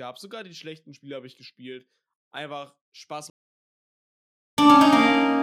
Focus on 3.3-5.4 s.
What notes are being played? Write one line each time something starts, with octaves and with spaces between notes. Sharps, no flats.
D4
C#4
D#4
A#3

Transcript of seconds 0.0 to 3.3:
gab. Sogar die schlechten Spiele habe ich gespielt. Einfach Spaß